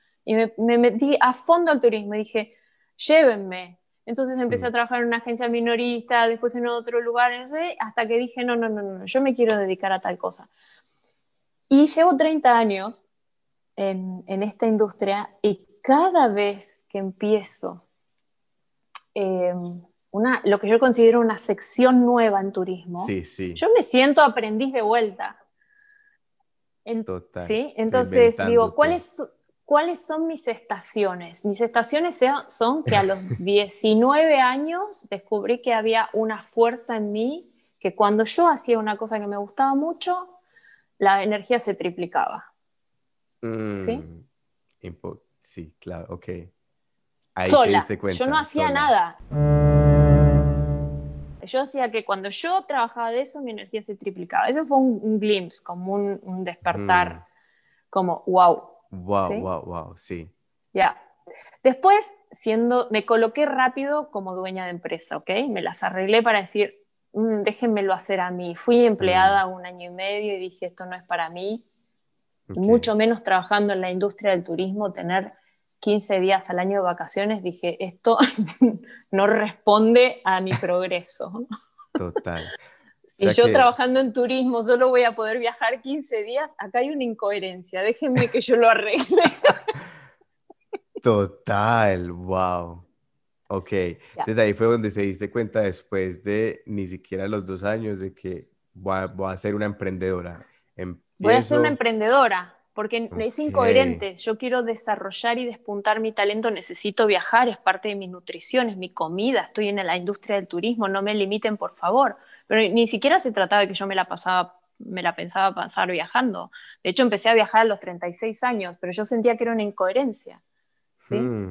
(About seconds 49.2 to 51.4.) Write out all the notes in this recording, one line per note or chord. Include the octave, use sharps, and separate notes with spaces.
C#2 D3